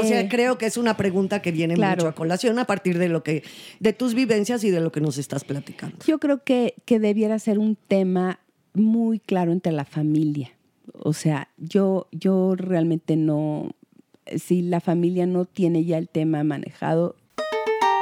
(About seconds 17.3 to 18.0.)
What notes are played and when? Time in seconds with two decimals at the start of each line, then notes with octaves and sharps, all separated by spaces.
17.38 D#5
17.52 A4
17.66 A4
17.81 G4 A#5